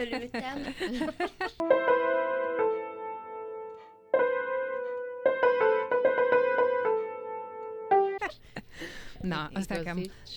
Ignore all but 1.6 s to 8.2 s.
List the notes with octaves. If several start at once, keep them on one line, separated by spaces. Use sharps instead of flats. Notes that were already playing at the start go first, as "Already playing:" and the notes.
Already playing: E4
C5
B4
A4
C5
B4
C5
B4
A4
B4
C5
B4
B4
B4
A4
G4